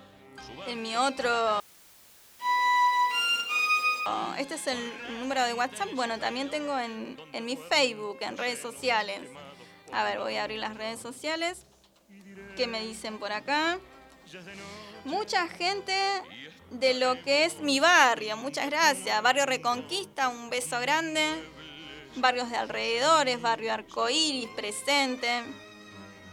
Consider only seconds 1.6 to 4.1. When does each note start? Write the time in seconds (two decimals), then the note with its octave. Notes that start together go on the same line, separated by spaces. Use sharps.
2.41 B5
3.12 F6
3.49 D#6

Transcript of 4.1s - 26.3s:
este es el número de WhatsApp. Bueno, también tengo en, en mi Facebook, en redes sociales. A ver, voy a abrir las redes sociales. ¿Qué me dicen por acá? Mucha gente de lo que es mi barrio, muchas gracias. Barrio Reconquista, un beso grande. Barrios de alrededores, barrio Arcoíris, presente.